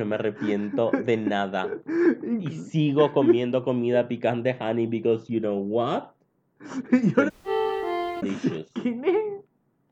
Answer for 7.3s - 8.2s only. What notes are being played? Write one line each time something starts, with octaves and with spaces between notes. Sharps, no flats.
G4 A4
F4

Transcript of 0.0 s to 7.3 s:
me arrepiento de nada. Y sigo comiendo comida picante, honey, because you know what? You're